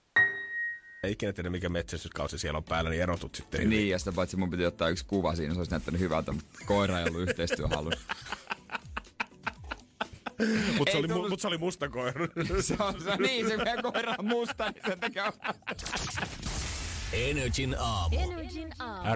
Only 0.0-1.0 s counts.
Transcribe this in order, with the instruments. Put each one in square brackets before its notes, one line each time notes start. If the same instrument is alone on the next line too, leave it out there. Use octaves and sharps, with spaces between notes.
[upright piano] A#6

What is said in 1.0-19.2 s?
Ei ikinä tiedä, mikä metsästyskausi siellä on päällä, niin erotut sitten hyvin. Niin, ja sitä paitsi mun piti ottaa yksi kuva siinä, se olisi näyttänyt hyvältä, mutta koira ei ollut yhteistyöhalun. Mutta se, oli, mu- tullut- mut se oli musta koira. se on se, niin, se koira on musta, niin sen takia Energin aamu. Energin aamu.